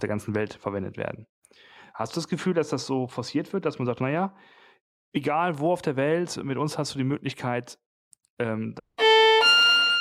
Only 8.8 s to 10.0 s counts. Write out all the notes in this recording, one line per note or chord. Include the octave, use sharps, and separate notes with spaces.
A4
F6